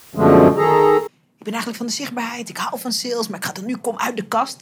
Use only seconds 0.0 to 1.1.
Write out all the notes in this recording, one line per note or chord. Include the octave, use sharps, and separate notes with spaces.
F#2 B2 D3 F3 G#3 A3
D#3 G#4 A4 A#5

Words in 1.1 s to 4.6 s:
Ik ben eigenlijk van de zichtbaarheid. Ik hou van sales, maar ik ga er nu kom uit de kast.